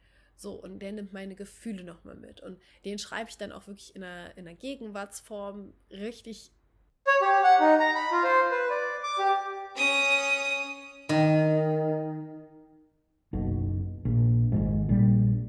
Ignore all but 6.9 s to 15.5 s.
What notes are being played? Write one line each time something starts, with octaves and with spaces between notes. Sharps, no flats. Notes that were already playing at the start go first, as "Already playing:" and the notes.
C#5
G4
F#5
D#4
A#5
B5
F4
C5
B4
D5
D6
G4
C#4 D#6
D#3
F#1 B1 B2
A#1
G#1 F2 G#2
A#1 G3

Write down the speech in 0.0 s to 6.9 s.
So, und der nimmt meine Gefühle nochmal mit. Und den schreibe ich dann auch wirklich in einer, in einer Gegenwartsform richtig